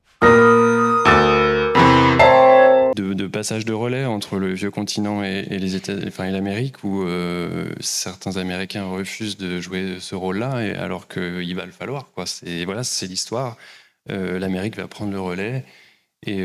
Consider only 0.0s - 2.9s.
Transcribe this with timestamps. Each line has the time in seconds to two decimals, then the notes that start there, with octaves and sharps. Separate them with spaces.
0.22 A#2 A#4 B4 D#6 A#6
1.05 D2 D6 E6 A6
1.75 E2 C3 E3 B5
2.19 C3 C#5 E5 A5 A#5 C7